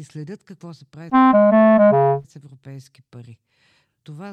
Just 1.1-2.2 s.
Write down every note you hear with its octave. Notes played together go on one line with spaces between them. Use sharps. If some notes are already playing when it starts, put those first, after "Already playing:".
C4
G#3
A3
G#3
C#3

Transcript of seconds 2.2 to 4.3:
с европейски пари. Това